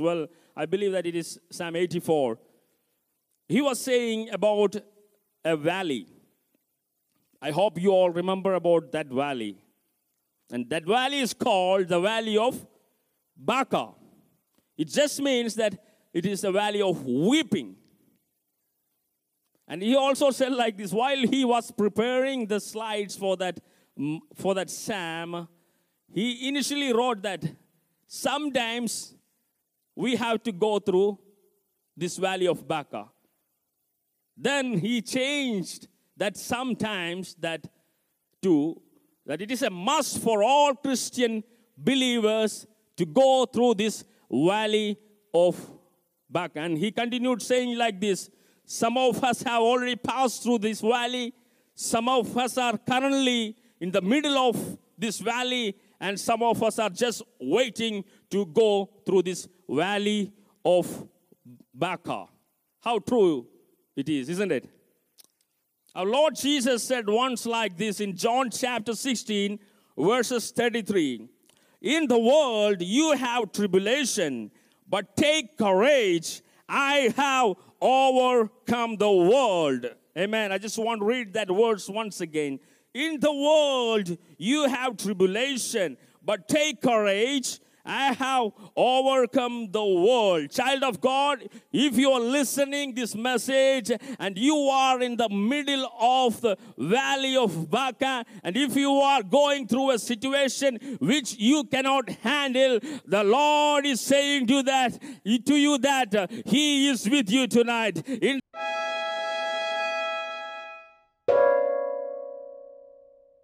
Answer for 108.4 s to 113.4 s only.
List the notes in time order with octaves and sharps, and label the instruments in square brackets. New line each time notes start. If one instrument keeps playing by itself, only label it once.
[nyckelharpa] E5 G#5
[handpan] B4 C#5 D5 F5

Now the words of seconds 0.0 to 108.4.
well. I believe that it is Psalm 84. He was saying about a valley. I hope you all remember about that valley. And that valley is called the Valley of Baca. It just means that it is a valley of weeping. And he also said like this while he was preparing the slides for that for that psalm, he initially wrote that sometimes we have to go through this valley of Baca. Then he changed that sometimes that to that it is a must for all Christian believers to go through this valley of Baca. And he continued saying like this Some of us have already passed through this valley, some of us are currently in the middle of this valley, and some of us are just waiting to go through this valley of Baca. How true it is, isn't it? Our Lord Jesus said once like this in John chapter 16, verses 33 In the world you have tribulation, but take courage. I have overcome the world. Amen. I just want to read that verse once again. In the world you have tribulation, but take courage. I have overcome the world. Child of God, if you are listening this message and you are in the middle of the valley of Baca and if you are going through a situation which you cannot handle, the Lord is saying to that to you that uh, he is with you tonight in